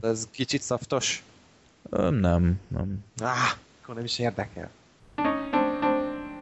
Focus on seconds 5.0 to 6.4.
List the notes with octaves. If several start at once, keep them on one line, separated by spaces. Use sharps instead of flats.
D4
C#4 D#4
C4 D4
C4 D4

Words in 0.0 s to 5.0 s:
De ez kicsit szaftos? Nem, nem. nem. Ah, akkor nem is érdekel.